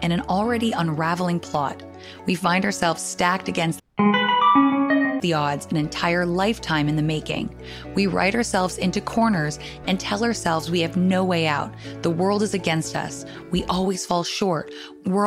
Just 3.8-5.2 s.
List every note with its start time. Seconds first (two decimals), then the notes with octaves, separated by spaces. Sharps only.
3.99 G#3
4.14 B4
4.29 B5
4.42 D6
4.55 C#4
4.72 C#4
4.90 D#5
5.05 C4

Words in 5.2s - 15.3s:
the odds an entire lifetime in the making. We write ourselves into corners and tell ourselves we have no way out. The world is against us. We always fall short. We're